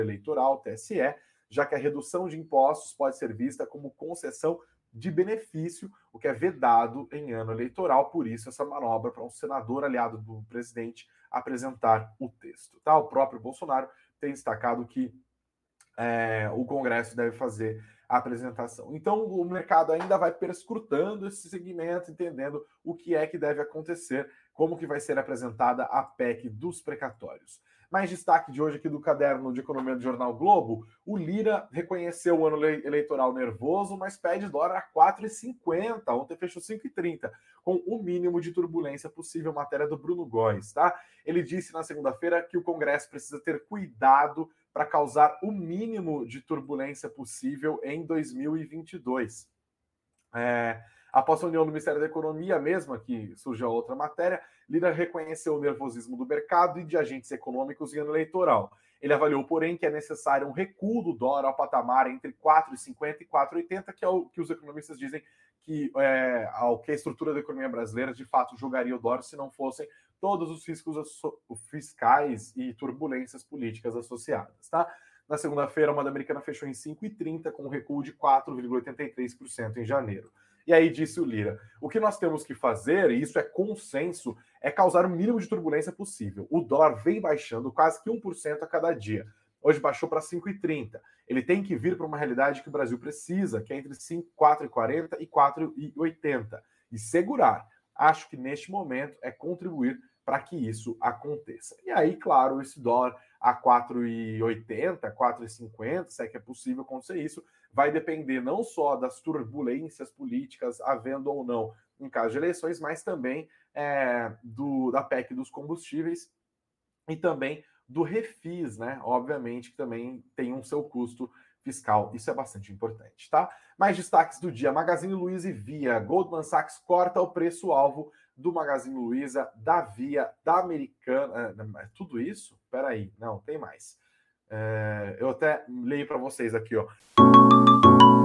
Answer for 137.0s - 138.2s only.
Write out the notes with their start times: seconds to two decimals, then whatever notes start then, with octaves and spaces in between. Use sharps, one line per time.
137.18 B2 A3 C#4 C#6
137.34 C#6
137.51 D6
137.67 D6
137.83 B2 A3 C#4 C#6
138.00 B5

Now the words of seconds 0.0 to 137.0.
Eleitoral, TSE, já que a redução de impostos pode ser vista como concessão de benefício, o que é vedado em ano eleitoral, por isso essa manobra para um senador aliado do presidente apresentar o texto. Tá? O próprio Bolsonaro tem destacado que é, o Congresso deve fazer a apresentação. Então, o mercado ainda vai perscrutando esse segmento, entendendo o que é que deve acontecer, como que vai ser apresentada a PEC dos precatórios. Mais destaque de hoje aqui do caderno de economia do Jornal Globo, o Lira reconheceu o ano eleitoral nervoso, mas pede dólar a 4,50, ontem fechou 5,30, com o mínimo de turbulência possível, matéria do Bruno Góes, tá? Ele disse na segunda-feira que o Congresso precisa ter cuidado para causar o mínimo de turbulência possível em 2022. É, após a união do Ministério da Economia, mesmo que surgiu a outra matéria, Lira reconheceu o nervosismo do mercado e de agentes econômicos em ano eleitoral. Ele avaliou, porém, que é necessário um recuo do dólar ao patamar entre 4,50 e 4,80, que é o que os economistas dizem que, é, ao que a estrutura da economia brasileira de fato jogaria o dólar se não fossem todos os riscos fiscais e turbulências políticas associadas. Tá? Na segunda-feira, a moeda americana fechou em 5,30, com um recuo de 4,83% em janeiro. E aí disse o Lira: o que nós temos que fazer, e isso é consenso, é causar o mínimo de turbulência possível. O dólar vem baixando quase que 1% a cada dia. Hoje baixou para 5,30. Ele tem que vir para uma realidade que o Brasil precisa, que é entre 4,40 e 4,80. E segurar. Acho que neste momento é contribuir para que isso aconteça. E aí, claro, esse dólar a 4,80, 4,50, se é que é possível acontecer isso, vai depender não só das turbulências políticas havendo ou não em caso de eleições, mas também é, do, da PEC dos combustíveis e também do refis, né? Obviamente que também tem um seu custo fiscal. Isso é bastante importante, tá? Mais destaques do dia: Magazine Luiza e Via. Goldman Sachs corta o preço-alvo do Magazine Luiza, da Via, da Americana. É, é tudo isso? Peraí, não, tem mais. É, eu até leio para vocês aqui, ó.